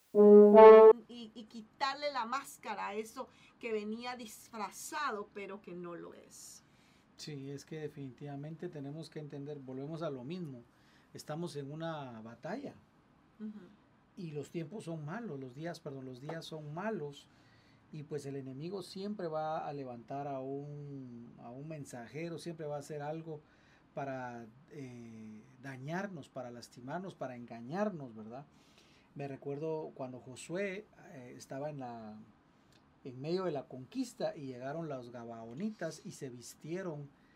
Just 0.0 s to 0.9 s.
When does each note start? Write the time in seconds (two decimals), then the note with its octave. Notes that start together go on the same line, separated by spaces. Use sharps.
0.16 G#3
0.53 A3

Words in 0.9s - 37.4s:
y, quitarle la máscara a eso que venía disfrazado, pero que no lo es. Sí, es que definitivamente tenemos que entender, volvemos a lo mismo, estamos en una batalla y los tiempos son malos, los días, perdón, los días son malos y pues el enemigo siempre va a levantar a un, a un mensajero, siempre va a hacer algo para eh, dañarnos, para lastimarnos, para engañarnos, ¿verdad? Me recuerdo cuando Josué eh, estaba en, la, en medio de la conquista y llegaron los gabaonitas y se vistieron